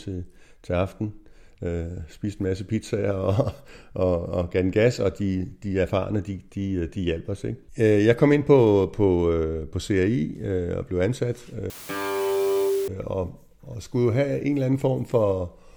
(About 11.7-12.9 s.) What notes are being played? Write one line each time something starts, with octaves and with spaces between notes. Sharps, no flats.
G2